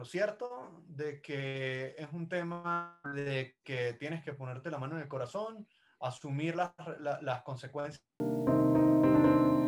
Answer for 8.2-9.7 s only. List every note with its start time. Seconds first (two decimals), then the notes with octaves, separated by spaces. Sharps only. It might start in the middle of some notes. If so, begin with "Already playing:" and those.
Already playing: C3 D#3 G3 A#3 D4
8.47 C3 D#3 G3 C4 D#4
8.75 C4 D#4
9.03 C3 D#3 G3 C4
9.14 D4
9.24 C4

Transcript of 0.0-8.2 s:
cierto, de que es un tema de que tienes que ponerte la mano en el corazón, asumir las, las consecuencias